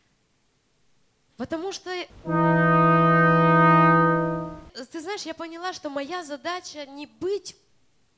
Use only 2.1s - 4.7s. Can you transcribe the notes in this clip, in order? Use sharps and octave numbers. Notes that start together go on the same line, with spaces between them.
E3 D#4